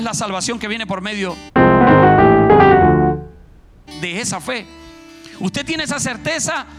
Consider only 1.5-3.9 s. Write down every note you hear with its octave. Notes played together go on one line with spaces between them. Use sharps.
C2 C3 F3 G#3 C4
B3
G#1 G#2 D#3 G#3 C4
F#4
A#1 A2 E3 G4
G1 F2 D3 G#4
G4
F#4
D2 D3 F3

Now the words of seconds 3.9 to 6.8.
de esa fe. Usted tiene esa certeza,